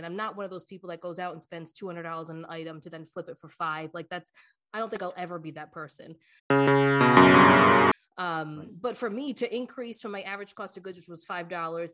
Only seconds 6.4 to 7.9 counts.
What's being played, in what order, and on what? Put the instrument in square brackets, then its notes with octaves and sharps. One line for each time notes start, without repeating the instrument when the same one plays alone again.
[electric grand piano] C#3
C#3
B2
F#2
G2